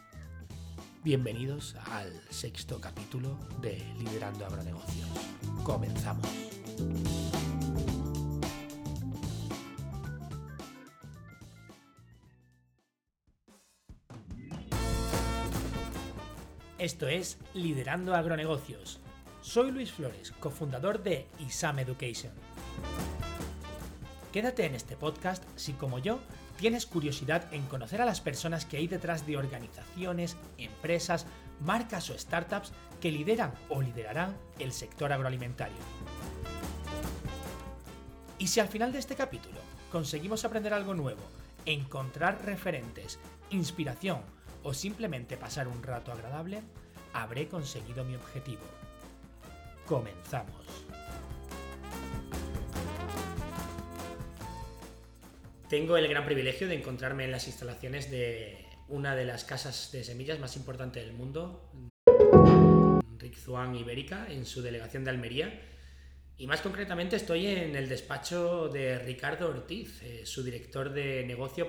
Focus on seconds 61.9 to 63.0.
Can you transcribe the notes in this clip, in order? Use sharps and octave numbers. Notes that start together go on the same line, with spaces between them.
B4
G#4
C#2 C#3 E3 F#4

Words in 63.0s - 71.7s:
Rick Zuan Ibérica, en su delegación de Almería. Y más concretamente estoy en el despacho de Ricardo Ortiz, eh, su director de negocio